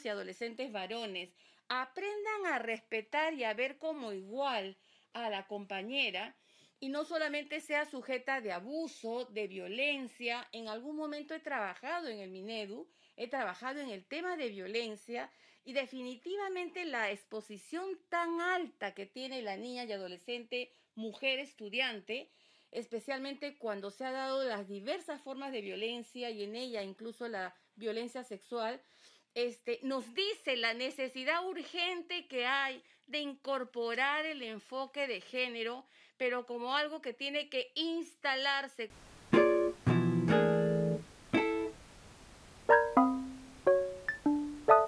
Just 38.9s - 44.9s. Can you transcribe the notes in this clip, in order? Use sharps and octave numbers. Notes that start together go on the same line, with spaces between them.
A#3 F4 G#4 C#5 D5
B2 E3 F3 E4
E3 A3 A#3 D4 G#4
E4 A4
A#4 D5 A#5 B5 G6 G#6
C4 F5 B5 D#6
F#4 C#5
A6
D4
A4 D5 E5 A5 D#6 F#6